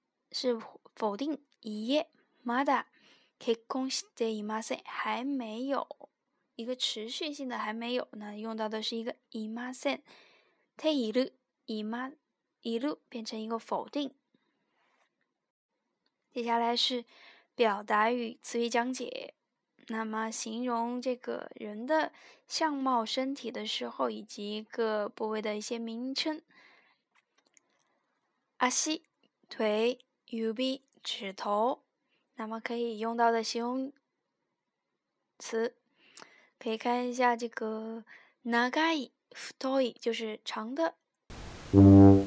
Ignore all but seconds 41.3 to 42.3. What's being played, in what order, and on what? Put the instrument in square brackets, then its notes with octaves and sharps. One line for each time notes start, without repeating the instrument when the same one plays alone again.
[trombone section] G2